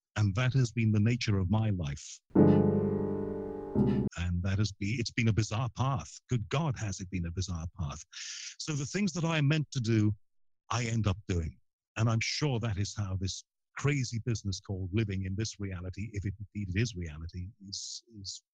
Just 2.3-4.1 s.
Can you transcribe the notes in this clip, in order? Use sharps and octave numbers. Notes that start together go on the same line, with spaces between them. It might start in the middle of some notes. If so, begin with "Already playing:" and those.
G2 D3 F3 G#3
C#2 B2 G3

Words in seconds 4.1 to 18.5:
And that has been, it's been a bizarre path. Good God, has it been a bizarre path. So the things that I am meant to do, I end up doing. And I'm sure that is how this crazy business called living in this reality, if it indeed it is reality, is, is,